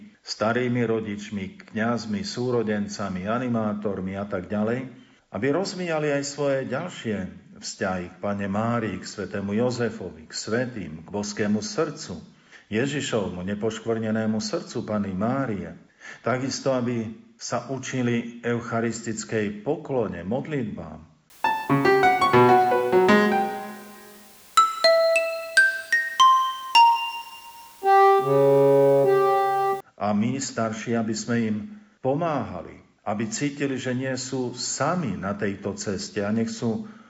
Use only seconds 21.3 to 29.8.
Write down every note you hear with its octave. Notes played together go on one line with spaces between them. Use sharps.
A5
C#3
G4
F#5
C#6
B2
F#4
B4
F#3
G#3
G5
E6
E5
E7
G6
A#6
C6
A#5
G4
C#3
G4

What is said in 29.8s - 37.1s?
a my starší, aby sme im pomáhali, aby cítili, že nie sú sami na tejto ceste a nech sú